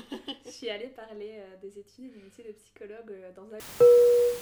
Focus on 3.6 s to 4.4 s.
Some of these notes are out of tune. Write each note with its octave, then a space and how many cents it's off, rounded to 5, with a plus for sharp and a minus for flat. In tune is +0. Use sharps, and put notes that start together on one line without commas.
B4 -40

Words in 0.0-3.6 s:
je suis allée parler euh, des études et du métier de psychologue euh, dans un